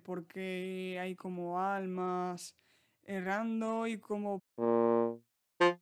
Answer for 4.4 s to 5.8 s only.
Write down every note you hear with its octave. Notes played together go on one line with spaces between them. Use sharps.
A#2
F3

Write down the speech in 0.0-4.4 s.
por qué hay como almas errando y como